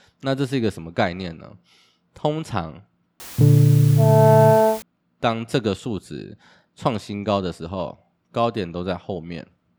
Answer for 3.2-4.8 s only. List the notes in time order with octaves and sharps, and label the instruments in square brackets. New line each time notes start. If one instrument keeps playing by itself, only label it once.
[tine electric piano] A#2 D3
[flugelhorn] A3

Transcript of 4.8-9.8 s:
当这个数值创新高的时候，高点都在后面，